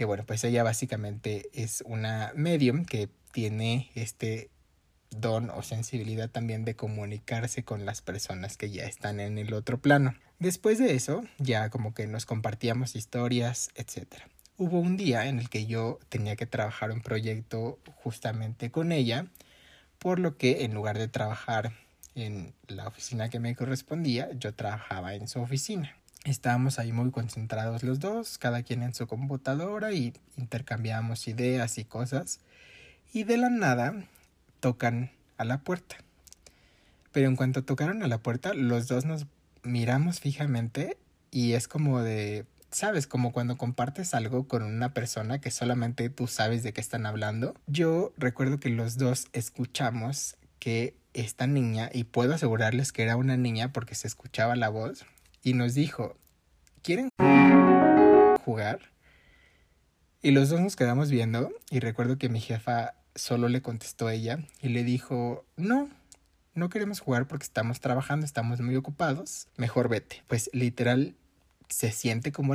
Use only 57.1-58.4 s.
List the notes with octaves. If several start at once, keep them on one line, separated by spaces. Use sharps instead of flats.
C#3 F#3
C#4
C#4
F#4
D#4
G#4
F#4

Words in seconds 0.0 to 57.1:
bueno, pues ella básicamente es una medium que tiene este don o sensibilidad también de comunicarse con las personas que ya están en el otro plano. Después de eso, ya como que nos compartíamos historias, etc. Hubo un día en el que yo tenía que trabajar un proyecto justamente con ella, por lo que en lugar de trabajar en la oficina que me correspondía, yo trabajaba en su oficina. Estábamos ahí muy concentrados los dos, cada quien en su computadora y intercambiábamos ideas y cosas. Y de la nada tocan a la puerta. Pero en cuanto tocaron a la puerta, los dos nos miramos fijamente y es como de, sabes, como cuando compartes algo con una persona que solamente tú sabes de qué están hablando. Yo recuerdo que los dos escuchamos que esta niña, y puedo asegurarles que era una niña porque se escuchaba la voz, y nos dijo, ¿quieren